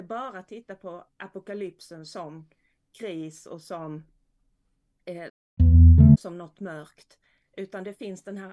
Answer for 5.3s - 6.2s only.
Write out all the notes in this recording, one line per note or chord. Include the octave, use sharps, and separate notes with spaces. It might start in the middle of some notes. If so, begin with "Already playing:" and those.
E2
D3 A3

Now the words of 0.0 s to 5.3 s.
bara titta på apokalypsen som kris och som, eh,